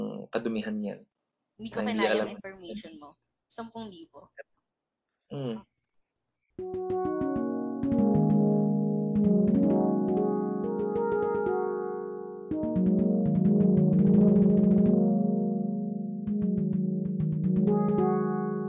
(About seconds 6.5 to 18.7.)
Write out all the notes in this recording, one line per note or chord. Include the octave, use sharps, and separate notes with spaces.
F#4
F#4
F#4
D#4
C#4
A#3
C#4
A#3
G#3
D#3
G#3
G#3
F#3
A#3
C#4
D#4
F#4
F#4
G#4
A#4
G#4
A#4
G#4
A#4
G#4
F#4
D#4
A#3
F#3
G#3
A#3
D#3
F#3
G#3
F#3
D#3
F#3
G#3
F#3
G#3
F#3
G#3
F#3
G#3
F#3
G#3
F#3
G#3
F#3
A#3
G#3
F#3
D#3
F#3
F#3
D#3
D#3
F#3
G#3
G#4
G#4
F#4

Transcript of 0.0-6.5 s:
kadumihan yan. Hindi ko kinaya yung information mo. 10,000. Hmm.